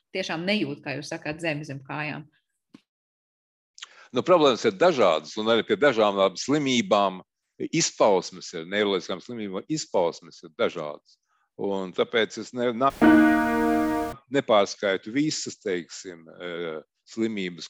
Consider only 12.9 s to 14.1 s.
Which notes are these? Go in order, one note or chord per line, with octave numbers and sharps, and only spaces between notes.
A#3 D#4 F#6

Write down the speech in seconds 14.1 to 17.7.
nepārskaitu visas, teiksim, uh, slimības,